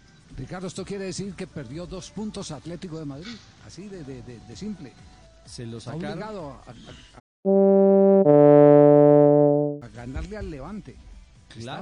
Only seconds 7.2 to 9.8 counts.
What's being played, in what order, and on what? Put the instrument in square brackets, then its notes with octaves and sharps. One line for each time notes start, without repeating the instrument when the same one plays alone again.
[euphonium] G3
D3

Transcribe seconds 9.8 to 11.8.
a- a ganarle al Levante. Está